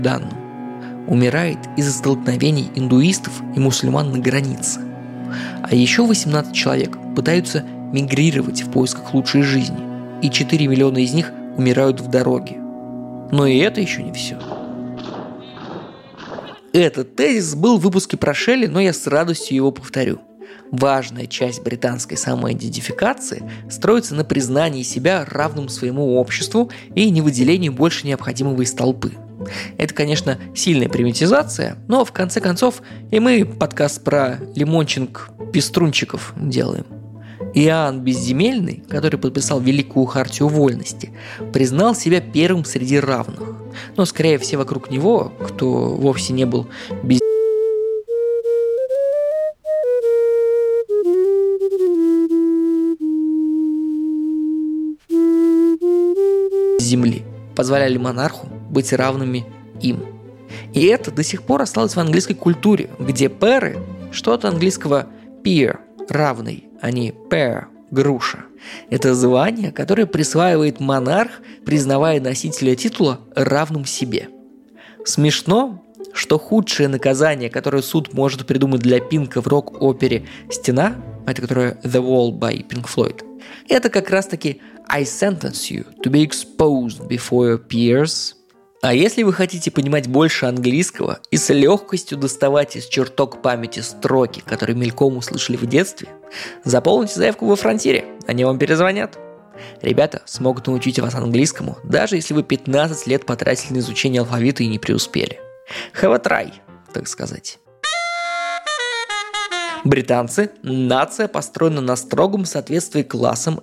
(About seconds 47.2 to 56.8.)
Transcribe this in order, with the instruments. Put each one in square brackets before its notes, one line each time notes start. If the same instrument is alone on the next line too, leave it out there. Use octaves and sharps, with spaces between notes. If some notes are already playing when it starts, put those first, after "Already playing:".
Already playing: [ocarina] A4
A#4
A#4
C5
C5
C#5
D5
D#5
D#5
B4
A#4
G#4
F4
F#4
G4
G4
G4
F#4
F4
E4
E4
D#4
E4
F4
G4
G4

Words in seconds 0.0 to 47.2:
данным, умирает из-за столкновений индуистов и мусульман на границе. А еще 18 человек пытаются мигрировать в поисках лучшей жизни, и 4 миллиона из них умирают в дороге. Но и это еще не все. Этот тезис был в выпуске про Шелли, но я с радостью его повторю. Важная часть британской самоидентификации строится на признании себя равным своему обществу и невыделении больше необходимого из толпы– это, конечно, сильная примитизация, но в конце концов и мы подкаст про лимончинг пеструнчиков делаем. Иоанн Безземельный, который подписал Великую Хартию Вольности, признал себя первым среди равных. Но, скорее, все вокруг него, кто вовсе не был без